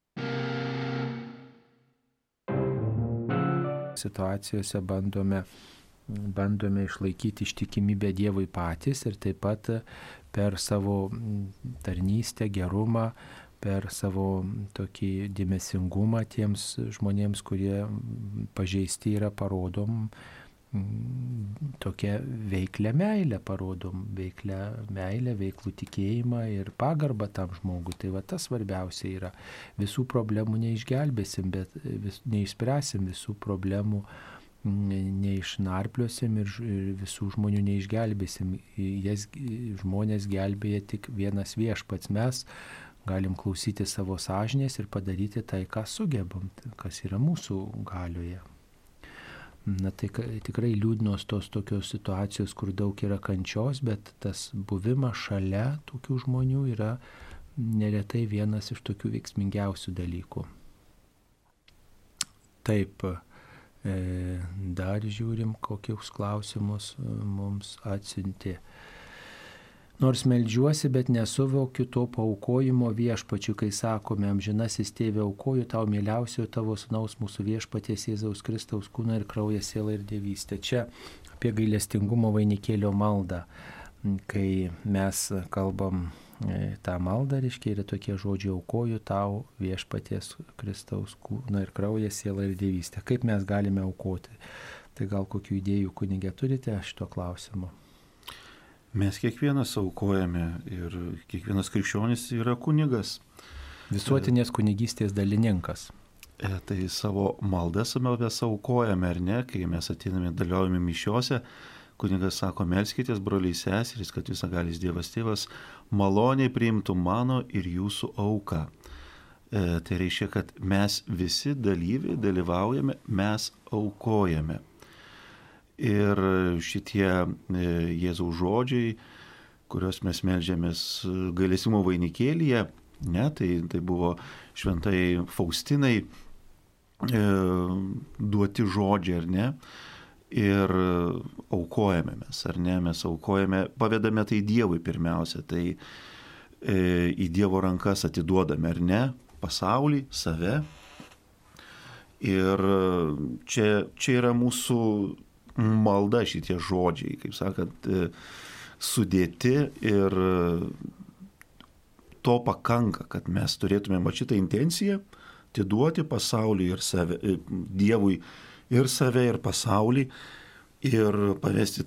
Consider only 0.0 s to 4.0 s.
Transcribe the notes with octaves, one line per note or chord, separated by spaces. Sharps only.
C3 A#3
C#2 G#2 C3 G3 E4 C5
D#2 A2
A#2
C#3 F3 F#5 E6 F#6
D5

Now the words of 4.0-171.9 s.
situacijose bandome, bandome išlaikyti ištikimybę Dievui patys ir taip pat per savo mm, tarnystę, gerumą, per savo tokį dėmesingumą tiems žmonėms, kurie pažeisti yra, parodom mm, tokią veiklę meilę, parodom veiklę meilę, veiklų tikėjimą ir pagarbą tam žmogui. Tai va tas svarbiausia yra. Visų problemų neišgelbėsim, bet vis, neišspręsim visų problemų mm, neišnarpliosim ir visų žmonių neišgelbėsim. Jas žmonės gelbėja tik vienas viešpats. Mes galim klausyti savo sąžinės ir padaryti tai, ką sugebam, kas yra mūsų galioje. Na tai tikrai liūdnos tos tokios situacijos, kur daug yra kančios, bet tas buvimas šalia tokių žmonių yra neretai vienas iš tokių veiksmingiausių dalykų. Taip, e, dar žiūrim, kokius klausimus mums atsiuntė. Nors melžiuosi, bet nesuvokiu to paukojimo viešpačiu, kai sakome, amžinasis tėvė aukoju tau mieliausio tavo sunaus mūsų viešpaties Jėzaus Kristaus kūną ir kraują, sielą ir dievystę. Čia apie gailestingumo vainikėlio maldą, kai mes kalbam tą maldą, reiškia, yra tokie žodžiai aukoju tau viešpaties Kristaus kūną ir kraują, sielą ir dievystę. Kaip mes galime aukoti? Tai gal kokių idėjų kunigė turite šito klausimu? Mes kiekvienas aukojame ir kiekvienas krikščionis yra kunigas. Visuotinės kunigystės dalininkas. E, tai savo maldą mes aukojame, ar ne, kai mes ateiname dalyvaujame mišiuose, kunigas sako, melskitės, broliai seserys, kad visą galis Dievas tėvas maloniai priimtų mano ir jūsų auką. E, tai reiškia, kad mes visi dalyviai dalyvaujame, mes aukojame. Ir šitie e, Jėzaus žodžiai, kuriuos mes melžiamės gailesimo vainikėlyje, ne, tai, tai buvo šventai Faustinai e, duoti žodžiai, ar ne, ir aukojame mes, ar ne, mes aukojame, pavedame tai Dievui pirmiausia, tai e, į Dievo rankas atiduodame, ar ne, pasaulį, save. Ir čia, čia yra mūsų malda šitie žodžiai, kaip sakant, e, sudėti ir e, to pakanka, kad mes turėtumėm šitą intenciją atiduoti pasaulį ir save, e, Dievui ir save ir pasaulį ir pavesti